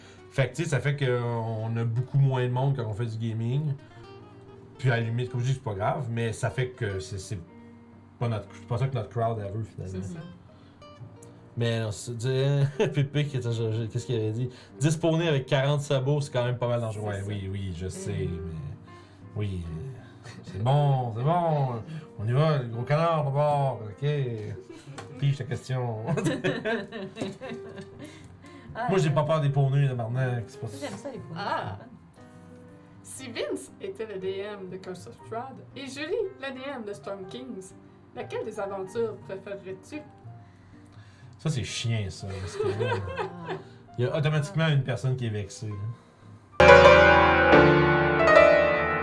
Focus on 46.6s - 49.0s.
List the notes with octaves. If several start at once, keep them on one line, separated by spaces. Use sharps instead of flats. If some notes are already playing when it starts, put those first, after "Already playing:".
Already playing: E2 C#3 F#3 C5 D5 G5
B4 C#5
C5 D5
D#2 D3 F3
E5
D#5
D5 E5